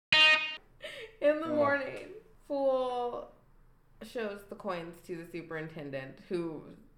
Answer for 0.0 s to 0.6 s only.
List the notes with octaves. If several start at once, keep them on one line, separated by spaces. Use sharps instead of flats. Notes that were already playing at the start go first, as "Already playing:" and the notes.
D#4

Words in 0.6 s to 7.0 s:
in the Oh. morning, Fool shows the coins to the superintendent, who